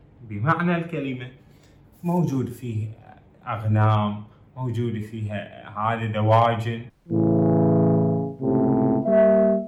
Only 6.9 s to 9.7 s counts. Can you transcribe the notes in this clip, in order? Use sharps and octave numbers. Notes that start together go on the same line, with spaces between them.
A2 C#3 E3
C#2 A2 C3
G3 A#3 E5